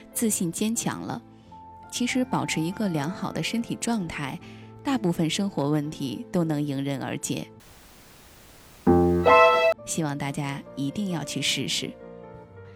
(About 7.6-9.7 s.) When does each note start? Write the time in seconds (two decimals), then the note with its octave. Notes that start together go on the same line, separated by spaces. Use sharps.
8.87 F2
9.26 B4 E5 A5 C6